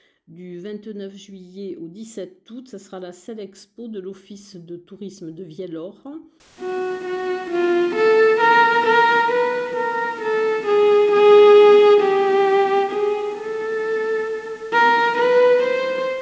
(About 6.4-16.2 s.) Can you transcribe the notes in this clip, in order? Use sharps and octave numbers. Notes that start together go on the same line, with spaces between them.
F#4
F#4
F4
A4
A#4
A#4
B4
A#4
A4
G#4
G#4
G4
G#4
A4
A#4
B4
C5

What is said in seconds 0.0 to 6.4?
du 29 juillet au 17 août. Ce sera la seule expo de l'Office de tourisme de Vielor.